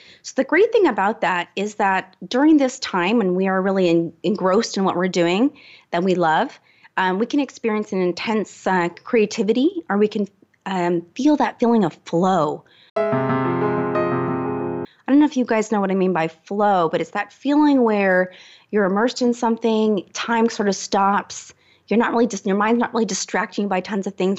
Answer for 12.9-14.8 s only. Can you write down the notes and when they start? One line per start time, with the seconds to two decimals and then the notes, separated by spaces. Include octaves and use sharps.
12.96 G#3 E5
13.12 C3
13.29 C3
13.45 F3
13.61 G#3
13.78 C3
13.95 F3 D#5
14.12 C3
14.28 C3
14.44 G#3
14.60 F3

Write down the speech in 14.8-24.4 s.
I don't know if you guys know what I mean by flow, but it's that feeling where you're immersed in something, time sort of stops, you're not really just your mind's not really distracting you by tons of things.